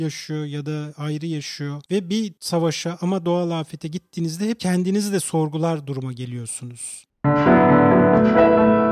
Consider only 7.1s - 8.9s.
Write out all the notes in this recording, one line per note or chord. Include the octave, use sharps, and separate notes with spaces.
D3
F#3 B3 E4
D3
F#3 B3 E4
A3
E4 B4 E5
A3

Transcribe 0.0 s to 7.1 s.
yaşıyor ya da ayrı yaşıyor ve bir savaşa ama doğal afete gittiğinizde hep kendinizi de sorgular duruma geliyorsunuz.